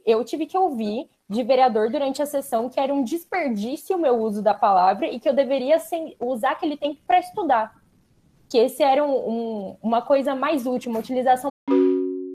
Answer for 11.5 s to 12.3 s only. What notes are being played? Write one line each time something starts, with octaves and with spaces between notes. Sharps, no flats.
C#4 F#4 B4